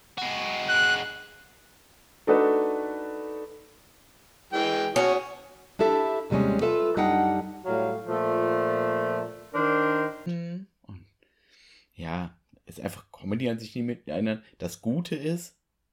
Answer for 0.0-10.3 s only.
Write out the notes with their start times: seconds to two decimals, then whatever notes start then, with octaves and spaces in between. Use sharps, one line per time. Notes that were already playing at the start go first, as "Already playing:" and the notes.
0.18 G#3 F#4
0.69 F#6
2.27 A3 D4 D#4 F#4 A4 B4
4.53 E3 G#3 G5
4.96 C#4 F#4 D#6
5.79 D4 E4 G4 A4 E5
6.30 D#2 C3 G3 G#3 C#4
6.61 F4 A4 B4 E5
6.96 F#2 G3 D4 D#4 F#5 G5
7.66 A2 F#3 G3 F5
8.08 A#2 F3 A3
9.53 D#3 D4 A#4 C5